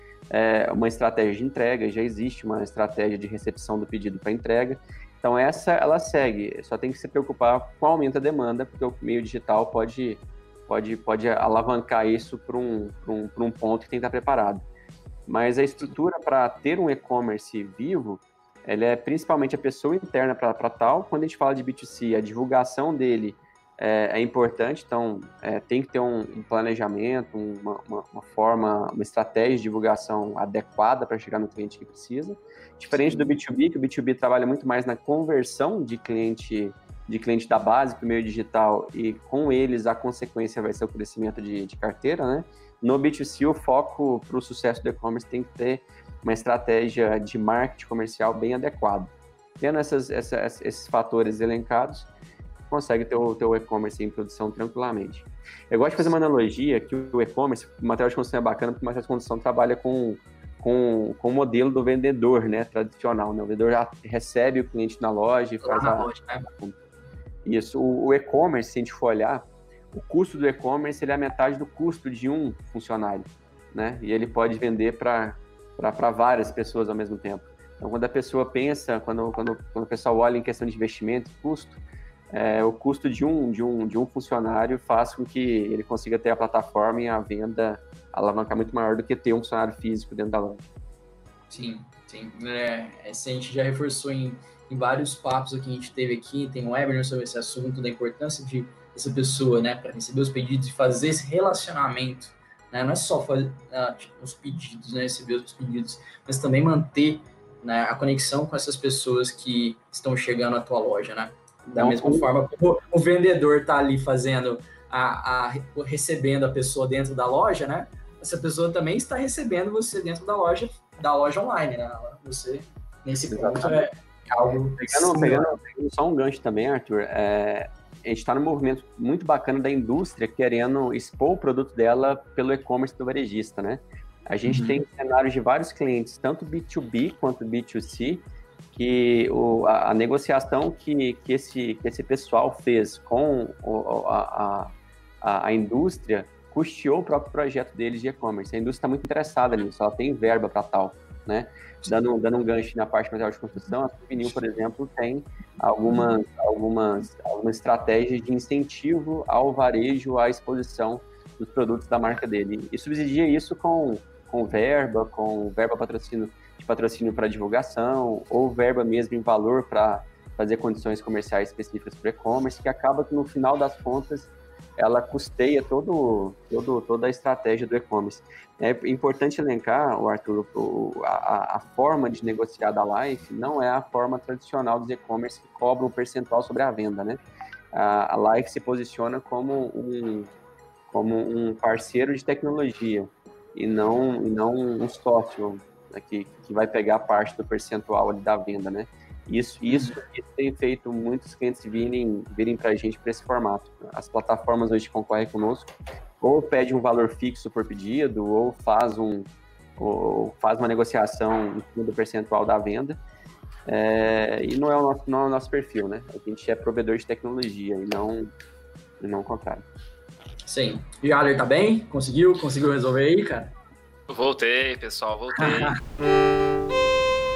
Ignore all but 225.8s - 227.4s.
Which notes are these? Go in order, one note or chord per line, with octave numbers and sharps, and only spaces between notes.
D3 G4
C5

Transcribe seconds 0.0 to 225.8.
é, uma estratégia de entrega, já existe uma estratégia de recepção do pedido para entrega. Então essa ela segue, só tem que se preocupar com o aumento da demanda, porque o meio digital pode, pode, pode alavancar isso para um, um, um ponto que tem que estar preparado. Mas a estrutura para ter um e-commerce vivo, ela é principalmente a pessoa interna para tal. Quando a gente fala de B2C, a divulgação dele é, é importante, então é, tem que ter um, um planejamento, uma, uma, uma, forma, uma estratégia de divulgação adequada para chegar no cliente que precisa. Diferente do B2B, que o B2B trabalha muito mais na conversão de cliente de cliente da base para o meio digital e com eles a consequência vai ser o crescimento de, de carteira, né? No B2C, o foco para o sucesso do e-commerce tem que ter uma estratégia de marketing comercial bem adequada. Tendo essas, essas, esses fatores elencados, consegue ter o teu e-commerce em produção tranquilamente. Eu gosto de fazer uma analogia que o e-commerce, o material de construção é bacana porque o material de construção trabalha com, com, com o modelo do vendedor, né, tradicional, né? O vendedor já recebe o cliente na loja e faz a... Loja, né? Isso, o, o e-commerce, se a gente for olhar, o custo do e-commerce ele é a metade do custo de um funcionário, né? E ele pode vender para várias pessoas ao mesmo tempo. Então, quando a pessoa pensa, quando, quando, quando o pessoal olha em questão de investimento, custo, é, o custo de um, de, um, de um funcionário faz com que ele consiga ter a plataforma e a venda alavancar muito maior do que ter um funcionário físico dentro da loja. Sim, sim. É, essa a gente já reforçou em, em vários papos que a gente teve aqui, tem um webinar sobre esse assunto, da importância de essa pessoa, né, para receber os pedidos e fazer esse relacionamento, né, não é só fazer uh, os pedidos, né, receber os pedidos, mas também manter né, a conexão com essas pessoas que estão chegando à tua loja, né. Da mesma forma como o vendedor está ali fazendo a, a, recebendo a pessoa dentro da loja, né? Essa pessoa também está recebendo você dentro da loja, da loja online, né? Você, nesse ponto, é algo. Pegando, pegando, pegando, só um gancho também, Arthur, é, a gente está num movimento muito bacana da indústria querendo expor o produto dela pelo e-commerce do varejista, né? A gente uhum. tem cenários de vários clientes, tanto B2B quanto B2C, que o, a, a, negociação que, que, esse, que esse pessoal fez com o, a, a, a indústria custeou o próprio projeto deles de e-commerce. A indústria está muito interessada nisso, ela tem verba para tal. Né? Dando, dando um gancho na parte material de construção, a Souvenir, por exemplo, tem algumas, algumas, algumas estratégias de incentivo ao varejo à exposição dos produtos da marca dele. E subsidia isso com, com verba, com verba patrocínio, patrocínio para divulgação, ou verba mesmo em valor para fazer condições comerciais específicas para e-commerce, que acaba que no final das contas ela custeia todo, todo, toda a estratégia do e-commerce. É importante elencar, o Arthur, a, a, forma de negociar da Life não é a forma tradicional dos e-commerce que cobra um percentual sobre a venda, né? A, a Life se posiciona como um, como um parceiro de tecnologia e não, e não um sócio né, que, que vai pegar parte do percentual da venda, né? Isso, isso, isso tem feito muitos clientes virem, virem para a gente para esse formato. As plataformas hoje concorrem conosco, ou pede um valor fixo por pedido, ou faz, um, ou faz uma negociação em cima do percentual da venda. É, e não é, o nosso, não é o nosso perfil, né? A gente é provedor de tecnologia e não, e não o contrário. Sim. E o Aler tá bem? Conseguiu? Conseguiu resolver aí, cara? Voltei, pessoal, voltei.